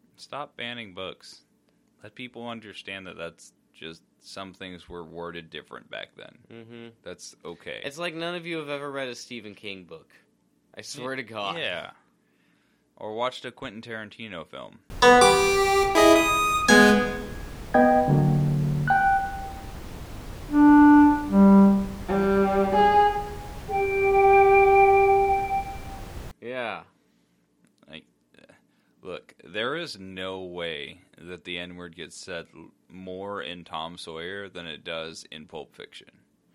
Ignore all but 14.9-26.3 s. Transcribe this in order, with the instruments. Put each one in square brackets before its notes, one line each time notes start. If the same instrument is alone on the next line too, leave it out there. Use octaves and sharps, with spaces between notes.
[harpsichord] B3
[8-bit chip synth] G4 [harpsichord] D6
[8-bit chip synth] E4 G#4 D#5
D#6
[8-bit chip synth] G#3 B3 [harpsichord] G#5
[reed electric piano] B3 D#5 G5 G#6
D3 F#3 A#3
G5 F#6
[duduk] D4
G3
[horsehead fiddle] G3
G#4
[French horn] G4 [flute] G5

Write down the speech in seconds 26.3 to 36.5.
Yeah. Like, look, there is no way that the N word gets said more in Tom Sawyer than it does in Pulp Fiction.